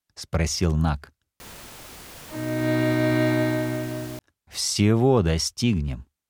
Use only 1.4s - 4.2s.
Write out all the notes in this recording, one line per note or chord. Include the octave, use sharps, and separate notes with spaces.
B2 D#4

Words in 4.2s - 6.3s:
«Всего достигнем.